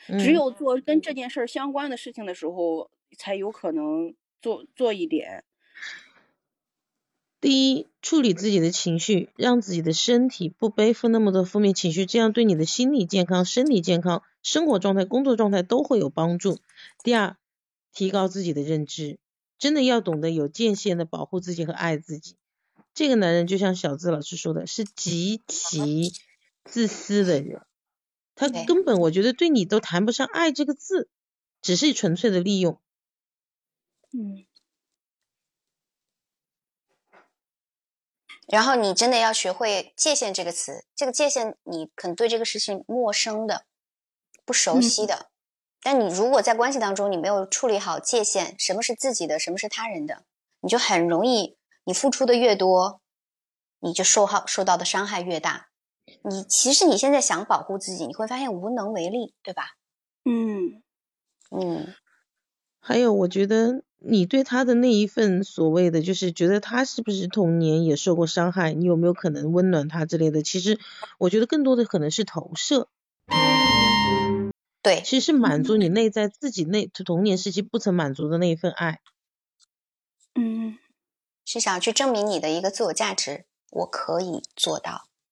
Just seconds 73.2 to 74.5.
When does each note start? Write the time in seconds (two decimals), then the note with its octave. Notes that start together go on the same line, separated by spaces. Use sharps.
73.32 D#3 C4 D4 A#5 C6
73.66 C#2 A#2
74.04 G#2 G3